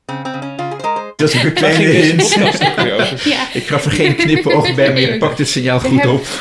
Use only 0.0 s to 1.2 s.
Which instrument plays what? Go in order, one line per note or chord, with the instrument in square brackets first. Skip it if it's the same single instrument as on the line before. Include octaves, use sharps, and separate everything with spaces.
[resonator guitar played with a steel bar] C#3 C4
C4
C#3
C#4
C#3 F4
G#4
C5
G#3 A#4
C5